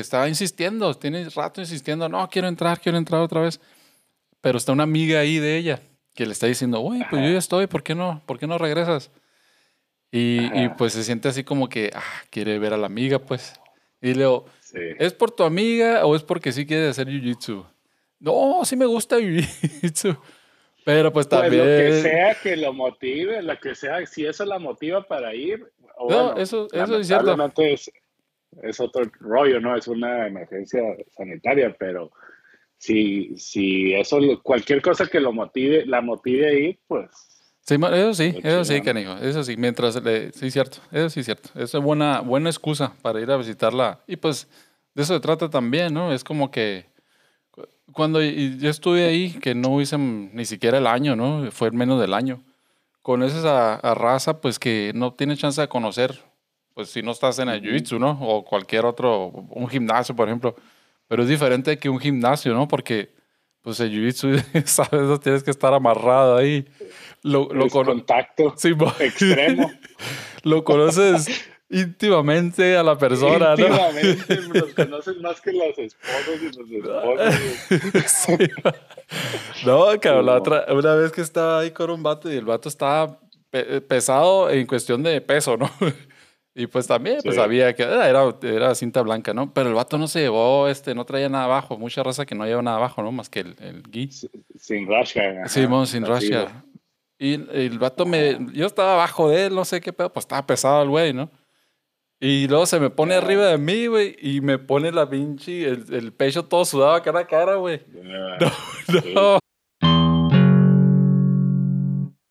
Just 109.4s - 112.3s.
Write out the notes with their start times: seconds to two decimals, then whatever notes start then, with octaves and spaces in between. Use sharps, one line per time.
109.83 E2 C6
110.31 C#3 F#3